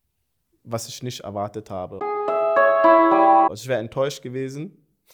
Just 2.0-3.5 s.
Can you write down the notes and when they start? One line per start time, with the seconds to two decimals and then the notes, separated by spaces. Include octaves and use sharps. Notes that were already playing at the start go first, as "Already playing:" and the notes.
2.01 G#4
2.28 E5
2.56 C#5
2.84 E4
3.11 G3